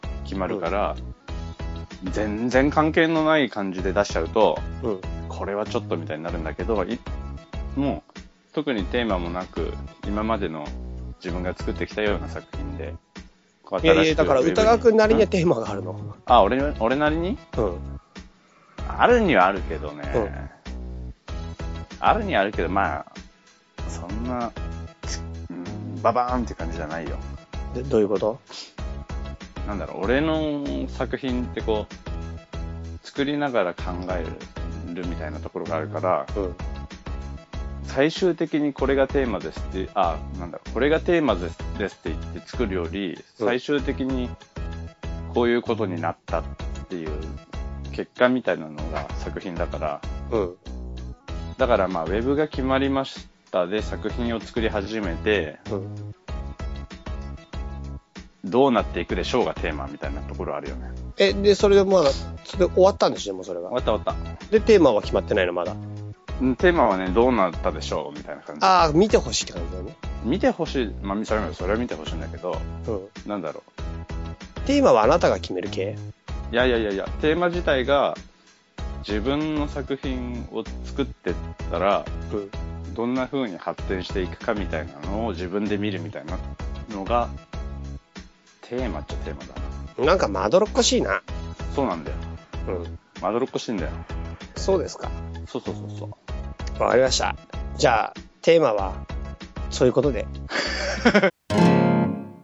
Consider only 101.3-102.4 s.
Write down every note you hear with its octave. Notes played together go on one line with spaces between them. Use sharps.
G#2 C#3 F3 G#3 A#3